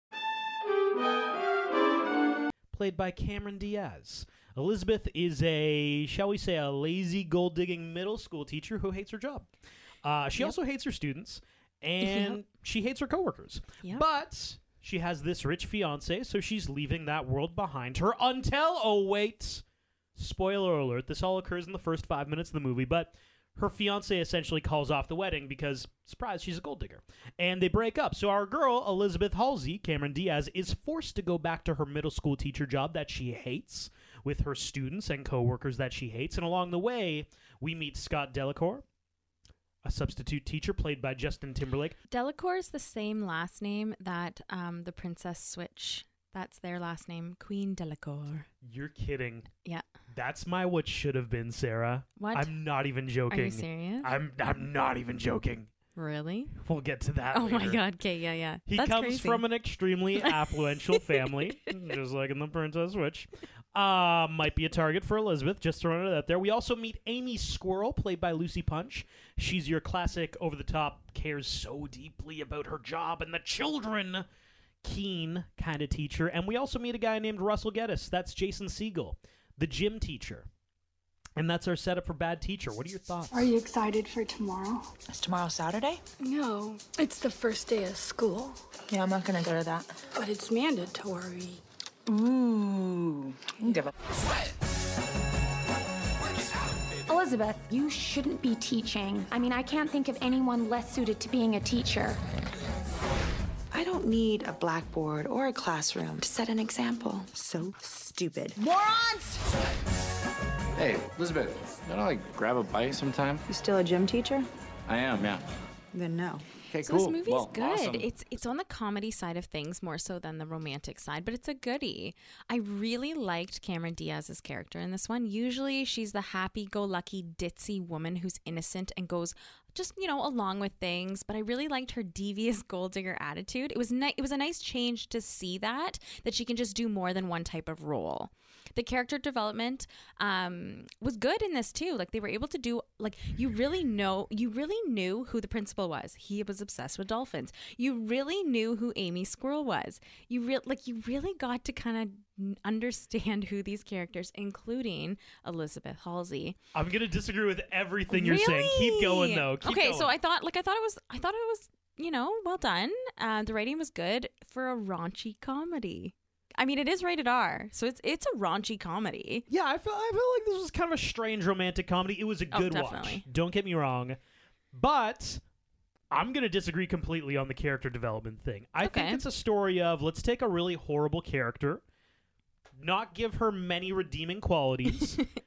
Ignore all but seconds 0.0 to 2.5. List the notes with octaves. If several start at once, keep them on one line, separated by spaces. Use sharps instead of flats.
A5
G4 G#4
B3 A4 D#5 G5 G#5
F#4 G4 F5
C4 C#4 E4 G#4 C5 D5
A#3 D4 F#5